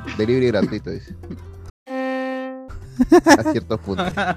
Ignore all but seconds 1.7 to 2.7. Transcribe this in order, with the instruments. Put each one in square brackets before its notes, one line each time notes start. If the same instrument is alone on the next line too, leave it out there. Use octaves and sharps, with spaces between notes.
[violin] C4